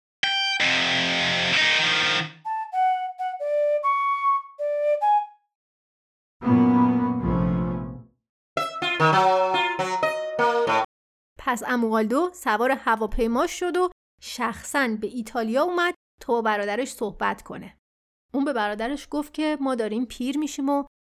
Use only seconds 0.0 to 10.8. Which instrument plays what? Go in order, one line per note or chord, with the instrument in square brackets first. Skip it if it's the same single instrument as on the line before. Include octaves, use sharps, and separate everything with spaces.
[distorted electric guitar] G5
F2 C3
A#2 D#4
D#3 F3
[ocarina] A5
F#5
F#5
D5
C#6
D5
G#5
[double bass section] F#2 A#2 A#3 B3 C#4
A#1 C3 F3 A3 B3 C#4
[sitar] E5
F4
D#3
F#3
F4
F#3
D#5
A#3
A2